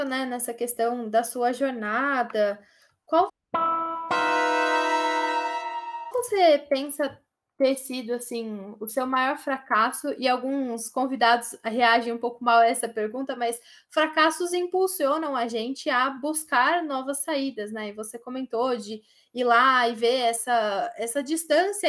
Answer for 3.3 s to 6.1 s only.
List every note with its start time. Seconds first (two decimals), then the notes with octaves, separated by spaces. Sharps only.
3.54 E4
4.11 D#4 F4 B4 E5 A#5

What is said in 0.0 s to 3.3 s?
né, nessa questão da sua jornada, qual